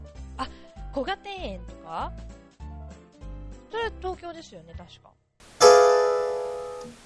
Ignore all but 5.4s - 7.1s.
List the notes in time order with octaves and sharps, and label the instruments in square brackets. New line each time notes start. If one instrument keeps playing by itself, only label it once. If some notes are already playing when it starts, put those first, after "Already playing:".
[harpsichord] G#4 A4 B4 D5 E5 F5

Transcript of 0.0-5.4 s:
あ、小賀庭園とか？それは東京ですよね、確か。